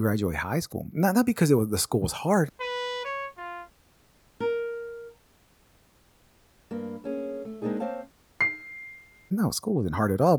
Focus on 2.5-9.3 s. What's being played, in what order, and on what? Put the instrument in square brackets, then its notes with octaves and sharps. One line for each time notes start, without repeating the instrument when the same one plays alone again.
[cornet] B4
C#5
F4
[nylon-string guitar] A#4
[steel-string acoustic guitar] G2 A#3
A#3 C#4 G#4
A3
G#3 A#3 C4 D4 D#4 G#4
A#3 C4 C5 C#5 F5 A5
[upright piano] C7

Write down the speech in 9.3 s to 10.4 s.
No, school wasn't hard at all.